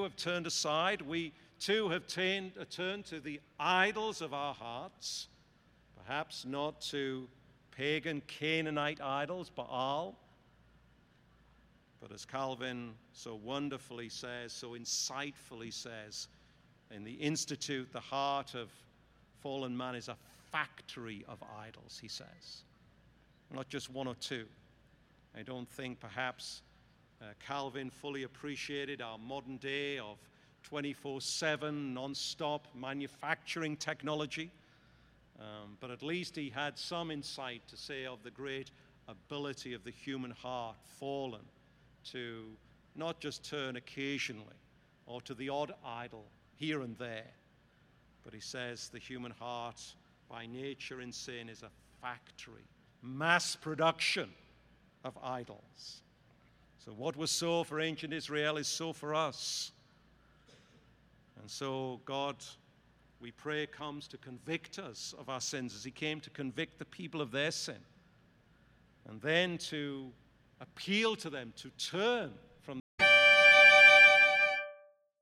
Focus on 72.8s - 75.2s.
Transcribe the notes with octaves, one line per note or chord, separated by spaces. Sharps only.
D5 G5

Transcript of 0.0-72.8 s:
have turned aside. We too have turned, uh, turned to the idols of our hearts, perhaps not to pagan Canaanite idols, Baal. But as Calvin so wonderfully says, so insightfully says, in the Institute, the heart of fallen man is a factory of idols, he says. Not just one or two. I don't think perhaps uh, Calvin fully appreciated our modern day of 24 7 non stop manufacturing technology. Um, but at least he had some insight to say of the great ability of the human heart fallen to not just turn occasionally or to the odd idol here and there, but he says the human heart by nature in sin is a factory, mass production of idols. So, what was so for ancient Israel is so for us. And so, God, we pray, comes to convict us of our sins as He came to convict the people of their sin. And then to appeal to them to turn from